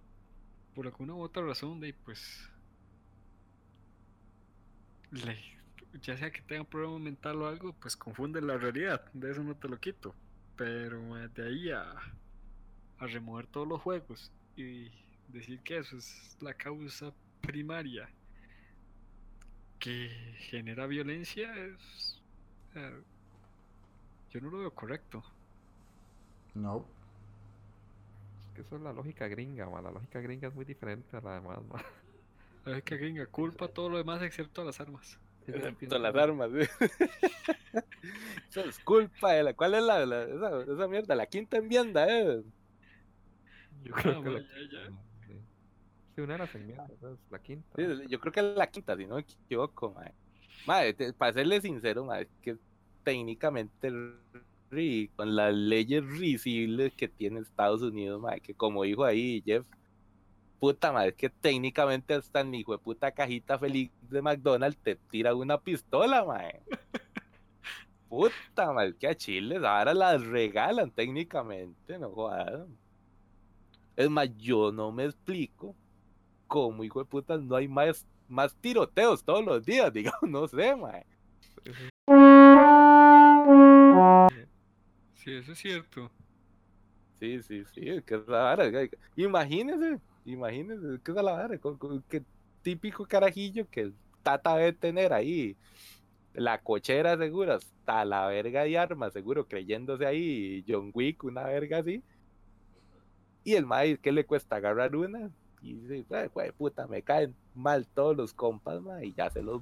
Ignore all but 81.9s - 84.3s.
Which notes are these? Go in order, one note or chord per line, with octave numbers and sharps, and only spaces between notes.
C#4
D4
C#4
F#3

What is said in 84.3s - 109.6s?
Sí, eso es cierto. Sí, sí, sí, es que es la vara. Imagínese, imagínese, que es la vara, qué típico carajillo que el tata debe tener ahí. La cochera seguro, hasta la verga de armas, seguro, creyéndose ahí John Wick, una verga así. Y el mae, ¿qué le cuesta agarrar una? Y dice, "Güey, puta, me caen mal todos los compas, ma, y ya se los